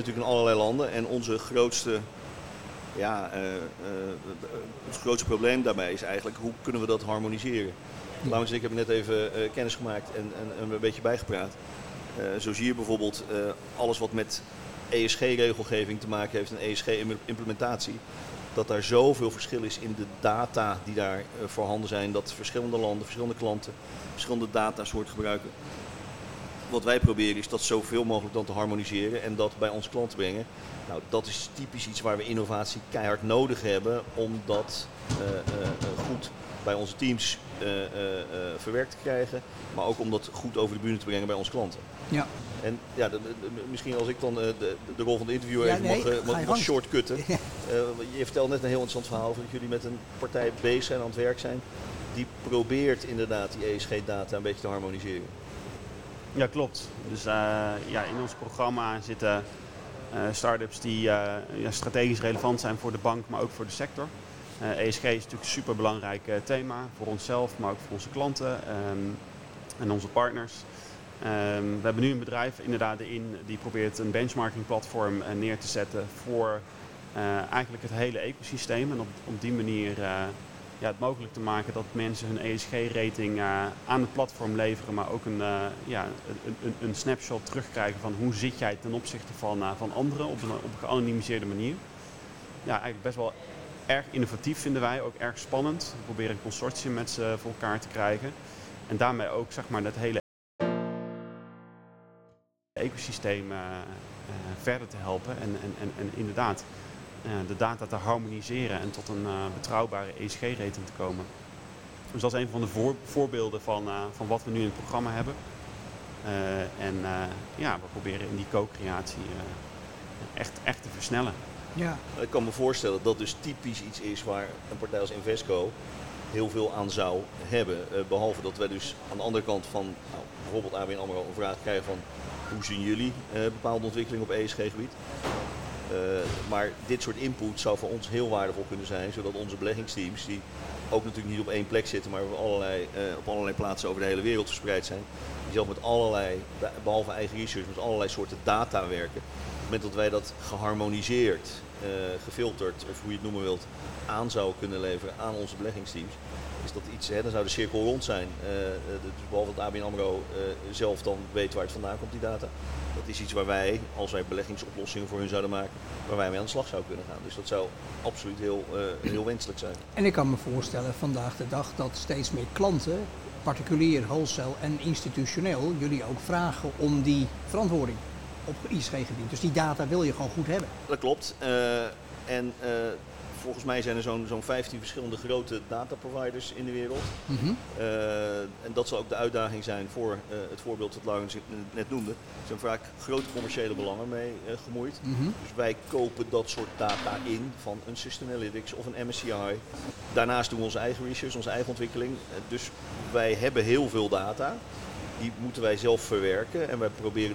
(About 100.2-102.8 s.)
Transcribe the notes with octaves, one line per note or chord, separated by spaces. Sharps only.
A#1 F3 D5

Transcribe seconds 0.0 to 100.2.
natuurlijk in allerlei landen. En onze grootste, ja, uh, ons grootste probleem daarbij is eigenlijk hoe kunnen we dat harmoniseren. Laurens en ik hebben net even kennis gemaakt en, en, en, een beetje bijgepraat. zo zie je bijvoorbeeld alles wat met ESG-regelgeving te maken heeft en ESG-implementatie dat daar zoveel verschil is in de data die daar uh, voorhanden zijn. Dat verschillende landen, verschillende klanten verschillende datasoorten gebruiken. Wat wij proberen is dat zoveel mogelijk dan te harmoniseren en dat bij onze klanten brengen. Nou, dat is typisch iets waar we innovatie keihard nodig hebben om dat uh, uh, goed bij onze teams verwerkt te krijgen. Maar ook om dat goed over de bühne te brengen bij onze klanten. Ja. En ja, de, misschien als ik dan de, de, de, rol van de interviewer even mag, mag, mag shortcutten. uh, je vertelt net een heel interessant verhaal over dat jullie met een partij bezig zijn, aan het werk zijn. Die probeert inderdaad die ESG-data een beetje te harmoniseren. Ja, klopt. Dus uh, ja, in ons programma zitten uh, start-ups die ja, strategisch relevant zijn voor de bank, maar ook voor de sector. ESG is natuurlijk een superbelangrijk thema voor onszelf, maar ook voor onze klanten um, en onze partners. Um, we hebben nu een bedrijf inderdaad in die probeert een benchmarking platform uh, neer te zetten voor eigenlijk het hele ecosysteem. En op, op die manier ja, het mogelijk te maken dat mensen hun ESG-rating aan het platform leveren, maar ook een, ja, een, een, een, snapshot terugkrijgen van hoe zit jij ten opzichte van, van anderen op een, op een geanonimiseerde manier. Ja, eigenlijk best wel erg innovatief vinden wij, ook erg spannend. We proberen een consortium met ze voor elkaar te krijgen. En daarmee ook zeg maar, dat hele